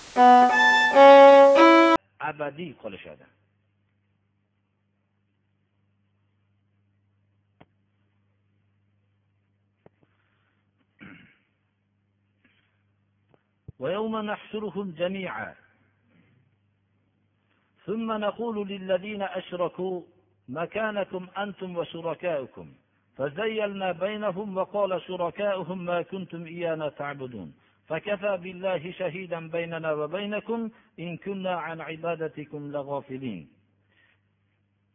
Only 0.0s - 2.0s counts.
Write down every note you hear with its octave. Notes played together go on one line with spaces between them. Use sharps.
B3
A5
C#4
E4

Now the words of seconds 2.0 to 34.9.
abadiy qolishadi. ويوم نحشرهم جميعا ثم نقول للذين أشركوا مكانكم أنتم وشركاؤكم فزيلنا بينهم وقال شركاؤهم ما كنتم إيانا تعبدون فكفى بالله شهيدا بيننا وبينكم إن كنا عن عبادتكم لغافلين